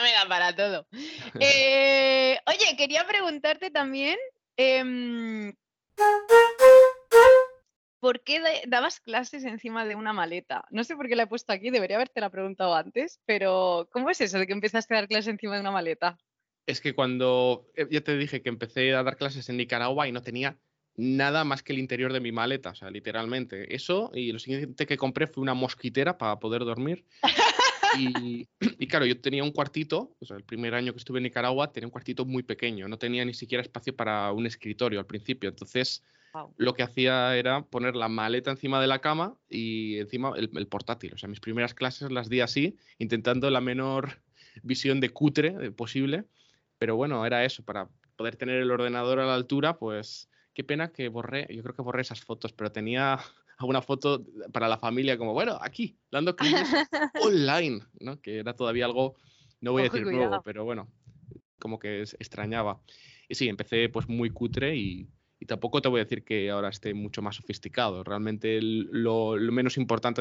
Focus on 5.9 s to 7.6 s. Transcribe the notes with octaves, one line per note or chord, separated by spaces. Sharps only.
G#4
A#4
C5
A#4
C5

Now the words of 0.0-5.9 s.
me da para todo. Eh, oye, quería preguntarte también, em,